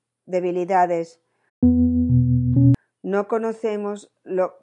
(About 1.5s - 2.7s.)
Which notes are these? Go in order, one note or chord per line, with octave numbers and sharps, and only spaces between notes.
E2 B3
B2
B2 C#4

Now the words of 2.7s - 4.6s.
No conocemos